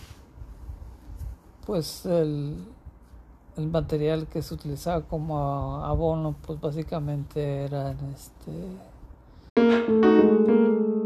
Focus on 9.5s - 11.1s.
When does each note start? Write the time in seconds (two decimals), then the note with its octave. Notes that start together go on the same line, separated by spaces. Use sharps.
9.57 A#3
9.88 A3
10.03 D#4 F#4
10.19 G#3
10.48 A#3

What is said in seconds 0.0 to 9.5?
pues el, material que se utilizaba como abono pues básicamente eran este